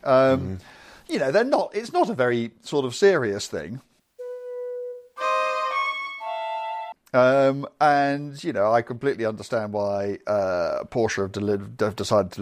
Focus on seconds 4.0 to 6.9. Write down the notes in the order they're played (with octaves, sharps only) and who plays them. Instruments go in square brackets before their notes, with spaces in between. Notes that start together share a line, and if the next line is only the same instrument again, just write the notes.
[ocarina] B4
[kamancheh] C5 D#5 [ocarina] D6
[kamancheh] C#6
[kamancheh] E5 F5 [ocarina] A5